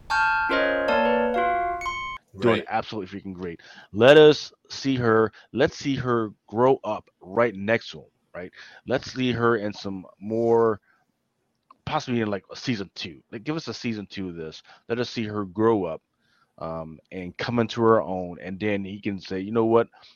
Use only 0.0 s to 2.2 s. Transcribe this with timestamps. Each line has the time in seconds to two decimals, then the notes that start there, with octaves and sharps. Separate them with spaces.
0.10 G#5 A5 C#6 F6 G6
0.49 C#4 F4 A#4 C5 C#5 D#5
0.88 A#3 A#4 C#5 D5 A5
1.05 B4
1.34 F4 F#4 F5
1.81 C6 C#7